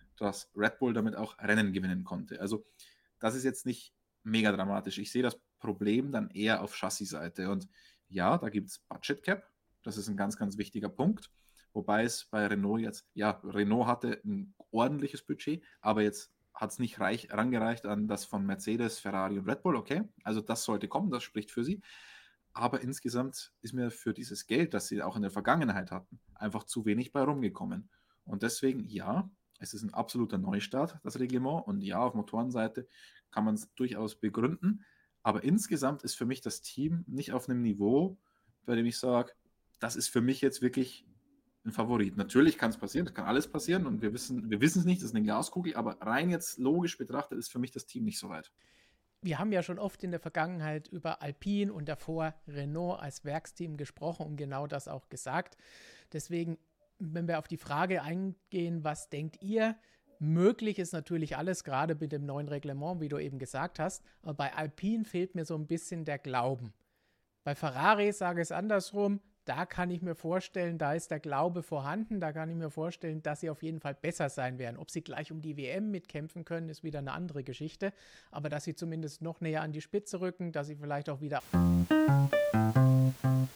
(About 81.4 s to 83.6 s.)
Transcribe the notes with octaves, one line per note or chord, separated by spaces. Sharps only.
F2
D#4
C#3
D5
A2
C3
C3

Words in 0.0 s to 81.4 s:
dass Red Bull damit auch Rennen gewinnen konnte. Also das ist jetzt nicht mega dramatisch. Ich sehe das Problem dann eher auf Chassis-Seite. Und ja, da gibt es Budget Cap. Das ist ein ganz, ganz wichtiger Punkt. Wobei es bei Renault jetzt, ja, Renault hatte ein ordentliches Budget, aber jetzt hat es nicht reich, rangereicht an das von Mercedes, Ferrari und Red Bull. Okay, also das sollte kommen, das spricht für sie. Aber insgesamt ist mir für dieses Geld, das sie auch in der Vergangenheit hatten, einfach zu wenig bei rumgekommen. Und deswegen, ja, es ist ein absoluter Neustart, das Reglement. Und ja, auf Motorenseite kann man es durchaus begründen. Aber insgesamt ist für mich das Team nicht auf einem Niveau, bei dem ich sage, das ist für mich jetzt wirklich ein Favorit. Natürlich kann es passieren, das kann alles passieren und wir wissen, wir wissen es nicht, das ist eine Glaskugel, aber rein jetzt logisch betrachtet ist für mich das Team nicht so weit. Wir haben ja schon oft in der Vergangenheit über Alpine und davor Renault als Werksteam gesprochen und genau das auch gesagt. Deswegen wenn wir auf die Frage eingehen, was denkt ihr? Möglich ist natürlich alles, gerade mit dem neuen Reglement, wie du eben gesagt hast. Aber bei Alpine fehlt mir so ein bisschen der Glauben. Bei Ferrari sage ich es andersrum da kann ich mir vorstellen, da ist der Glaube vorhanden, da kann ich mir vorstellen, dass sie auf jeden Fall besser sein werden. Ob sie gleich um die WM mitkämpfen können, ist wieder eine andere Geschichte, aber dass sie zumindest noch näher an die Spitze rücken, dass sie vielleicht auch wieder